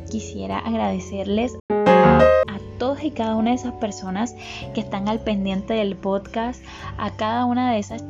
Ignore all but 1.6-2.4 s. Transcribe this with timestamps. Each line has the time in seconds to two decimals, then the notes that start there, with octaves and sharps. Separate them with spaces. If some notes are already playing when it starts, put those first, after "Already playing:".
1.70 G#3
1.86 F#3 G#4 C5
2.03 D#2
2.19 C5 D#5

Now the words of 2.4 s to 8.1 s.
a todas y cada una de esas personas que están al pendiente del podcast, a cada una de esas